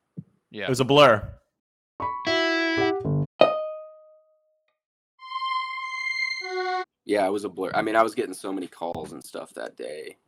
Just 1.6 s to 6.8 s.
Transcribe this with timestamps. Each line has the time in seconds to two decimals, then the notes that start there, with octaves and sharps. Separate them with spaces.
2.00 B5 C#6
2.27 E4 F#4 E5
2.77 G4 F#5
3.05 G1
3.41 D#5
5.17 C6
5.79 C7
6.40 F#4